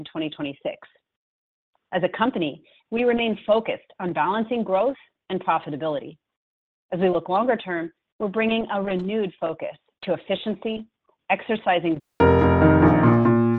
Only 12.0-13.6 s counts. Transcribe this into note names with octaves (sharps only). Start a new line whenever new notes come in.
F1 A#4
F1
D#3
A#1
A#2
A#2